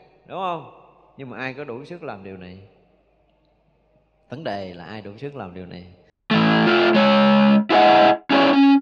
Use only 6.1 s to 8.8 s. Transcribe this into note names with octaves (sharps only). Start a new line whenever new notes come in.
E3 A3
A3 F4
G#3 C#5
E4 F4 G#4 C5 D#5 F#5
C#4 E4 G#4 A4 C#5 D5
C#4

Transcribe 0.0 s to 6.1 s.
đúng không? Nhưng mà ai có đủ sức làm điều này? Vấn đề là ai đủ sức làm điều này?